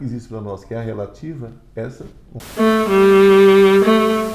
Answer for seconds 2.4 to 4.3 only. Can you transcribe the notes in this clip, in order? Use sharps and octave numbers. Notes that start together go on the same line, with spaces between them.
A3
G3
A3